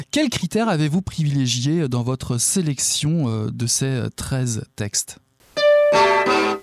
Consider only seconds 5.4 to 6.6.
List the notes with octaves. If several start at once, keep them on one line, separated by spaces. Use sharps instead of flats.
D5
B2 A3 G4
G#2 B3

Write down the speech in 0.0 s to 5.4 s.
Quels critères avez-vous privilégié dans votre sélection de ces 13 textes?